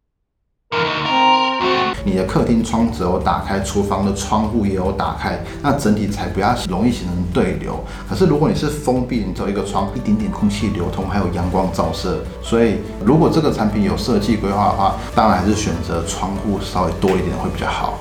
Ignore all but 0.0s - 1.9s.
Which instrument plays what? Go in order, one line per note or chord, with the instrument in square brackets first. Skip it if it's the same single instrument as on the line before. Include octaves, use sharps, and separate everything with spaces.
[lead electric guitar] D3 E3 [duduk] A#4
[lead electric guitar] D2 [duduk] D#4
[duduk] C4 [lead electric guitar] A#4
[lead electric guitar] D2 A3 [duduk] F#4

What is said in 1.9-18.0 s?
你的客厅窗只有打开，厨房的窗户也有打开，那整体才比较容易形成对流。可是如果你是封闭，你只有一个窗，一点点空气流通，还有阳光照射，所以如果这个产品有设计规划的话，当然还是选择窗户稍微多一点会比较好。